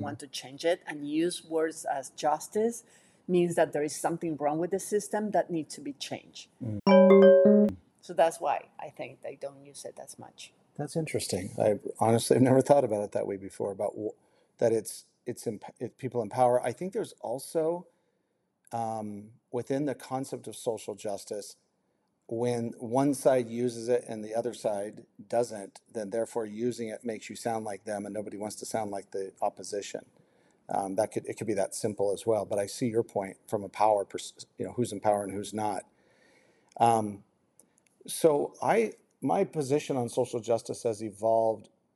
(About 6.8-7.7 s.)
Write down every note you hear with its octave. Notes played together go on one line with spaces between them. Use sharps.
G3 C#5 G#5 B5
G4
C#5
G#3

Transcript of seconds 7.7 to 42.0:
So that's why I think they don't use it as much. That's interesting. I honestly have never thought about it that way before. About w- that it's it's in, it, people in power. I think there's also um, within the concept of social justice, when one side uses it and the other side doesn't, then therefore using it makes you sound like them, and nobody wants to sound like the opposition. Um, that could it could be that simple as well. But I see your point from a power, pers- you know, who's in power and who's not. Um, So I my position on social justice has evolved